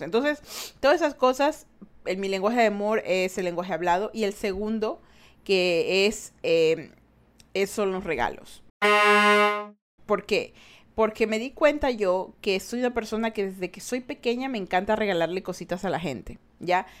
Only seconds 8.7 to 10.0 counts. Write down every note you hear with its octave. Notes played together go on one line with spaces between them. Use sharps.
G#3